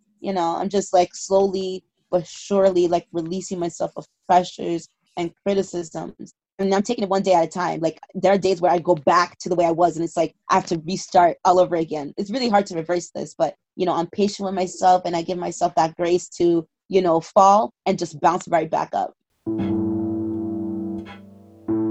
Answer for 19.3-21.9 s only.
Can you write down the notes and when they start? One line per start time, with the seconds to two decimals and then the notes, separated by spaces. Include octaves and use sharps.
19.46 A2
19.59 G2
19.69 A2
21.68 A2